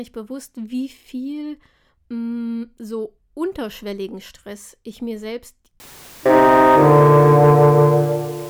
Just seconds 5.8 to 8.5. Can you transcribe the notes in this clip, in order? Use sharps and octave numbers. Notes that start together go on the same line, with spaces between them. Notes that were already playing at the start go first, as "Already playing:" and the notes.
C3 D#4
A#2 D3